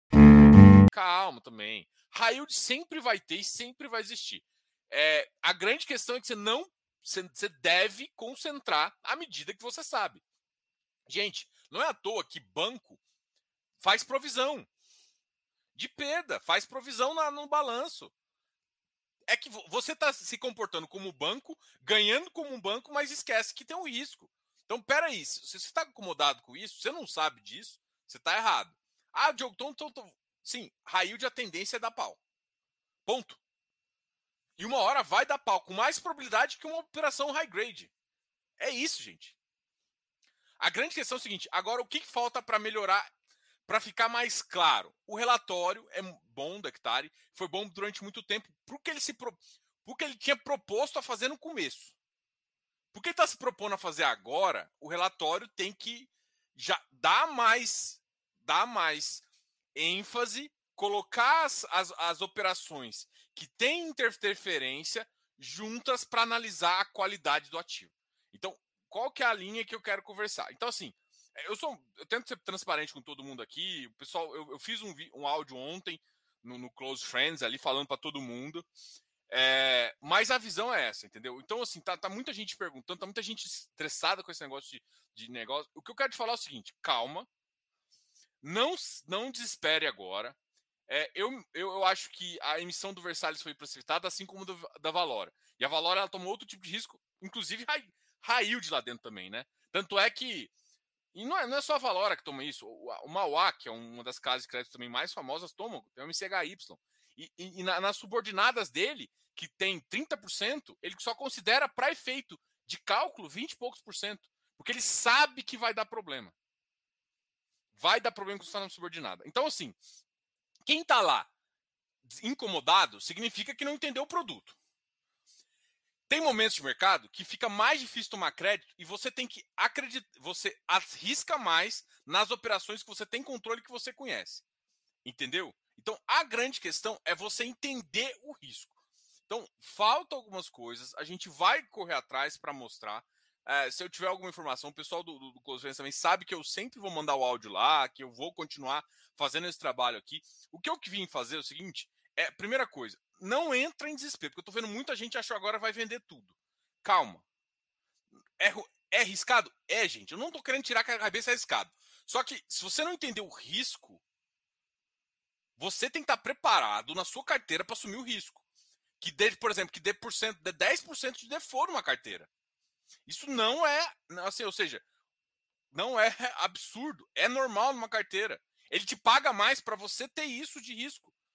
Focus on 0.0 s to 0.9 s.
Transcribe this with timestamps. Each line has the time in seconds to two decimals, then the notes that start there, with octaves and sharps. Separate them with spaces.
0.14 D2
0.54 G2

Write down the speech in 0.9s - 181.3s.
Calma também. Yield sempre vai ter e sempre vai existir. É, a grande questão é que você não você deve concentrar à medida que você sabe. Gente, não é à toa que banco faz provisão de perda, faz provisão na, no balanço. É que você está se comportando como banco, ganhando como um banco, mas esquece que tem um risco. Então, peraí, se você está acomodado com isso, você não sabe disso, você está errado. Ah, Diogo, então, sim, raio de a tendência é dar pau. Ponto. E uma hora vai dar pau, com mais probabilidade que uma operação high grade. É isso, gente. A grande questão é o seguinte: agora o que falta para melhorar para ficar mais claro, o relatório é bom do Hectare, foi bom durante muito tempo, porque ele se pro... porque ele tinha proposto a fazer no começo. Porque está se propondo a fazer agora, o relatório tem que já dar mais, dar mais ênfase, colocar as, as, as operações que têm interferência juntas para analisar a qualidade do ativo. Então, qual que é a linha que eu quero conversar? Então, assim, eu sou, eu tento ser transparente com todo mundo aqui. O pessoal, eu, eu fiz um, um áudio ontem no, no Close Friends ali falando para todo mundo. É, mas a visão é essa, entendeu? Então, assim, tá, tá, muita gente perguntando, tá muita gente estressada com esse negócio de, de negócio. O que eu quero te falar é o seguinte: calma, não, não desespere agora. É, eu, eu, eu, acho que a emissão do Versalhes foi precipitada, assim como do, da Valora. E a Valora ela tomou outro tipo de risco, inclusive raiu de lá dentro também, né? Tanto é que. E não é, não é só a Valora que toma isso. O, o Mauá, que é uma das casas de crédito também mais famosas, toma. Tem o MCHY. E, e, e na, nas subordinadas dele, que tem 30%, ele só considera para efeito de cálculo 20 e poucos por cento. Porque ele sabe que vai dar problema. Vai dar problema com está na subordinada. Então, assim, quem está lá incomodado significa que não entendeu o produto. Tem momentos de mercado que fica mais difícil tomar crédito e você tem que acreditar, você arrisca mais nas operações que você tem controle que você conhece. Entendeu? Então, a grande questão é você entender o risco. Então, faltam algumas coisas, a gente vai correr atrás para mostrar. É, se eu tiver alguma informação, o pessoal do, do, do Close Friends também sabe que eu sempre vou mandar o áudio lá, que eu vou continuar fazendo esse trabalho aqui. O que eu vim fazer é o seguinte: é, primeira coisa, não entra em desespero, porque eu tô vendo muita gente achou agora vai vender tudo. Calma. É, é arriscado? É, gente. Eu não tô querendo tirar que a cabeça é arriscado. Só que, se você não entender o risco, você tem que estar preparado na sua carteira para assumir o risco. Que dê, por exemplo, que dê, por cento, dê 10% de default numa carteira. Isso não é, assim, ou seja, não é absurdo, é normal numa carteira. Ele te paga mais para você ter isso de risco